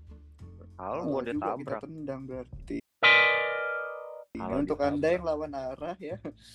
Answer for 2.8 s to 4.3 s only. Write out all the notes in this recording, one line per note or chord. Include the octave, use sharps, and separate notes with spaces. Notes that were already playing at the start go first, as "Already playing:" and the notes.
A#4 B4 D5 D#5 G#5 C6